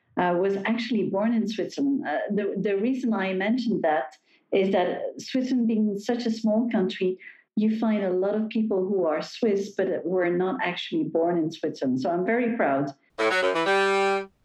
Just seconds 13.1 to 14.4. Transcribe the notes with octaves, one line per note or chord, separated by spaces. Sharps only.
A2
F#3
F#2
E3
G3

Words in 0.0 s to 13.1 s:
uh, was actually born in Switzerland. Uh, the, the reason I mentioned that is that Switzerland being such a small country, you find a lot of people who are Swiss but were not actually born in Switzerland. So I'm very proud